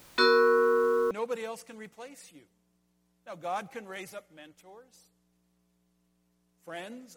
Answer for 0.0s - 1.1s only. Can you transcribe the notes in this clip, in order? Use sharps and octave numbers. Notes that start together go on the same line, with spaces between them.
B3 F#4 A#4 C#6 E6